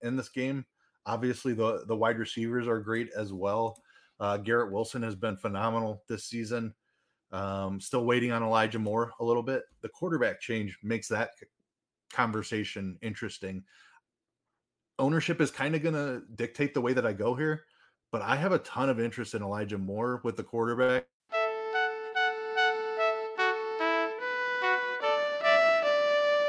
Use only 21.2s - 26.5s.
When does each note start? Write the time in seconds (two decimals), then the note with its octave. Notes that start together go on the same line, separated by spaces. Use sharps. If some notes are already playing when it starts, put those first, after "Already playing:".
21.33 A4 E5
21.74 F#5
22.16 A4 F#5
22.57 F#5
22.98 E5
23.38 F#4 A4
23.80 E4
24.21 B4
24.62 F#4
25.02 A4 D5
25.43 D5 E5
25.85 D5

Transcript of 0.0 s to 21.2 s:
in this game. Obviously, the the wide receivers are great as well. Uh, Garrett Wilson has been phenomenal this season. Um, still waiting on Elijah Moore a little bit. The quarterback change makes that conversation interesting. Ownership is kind of going to dictate the way that I go here, but I have a ton of interest in Elijah Moore with the quarterback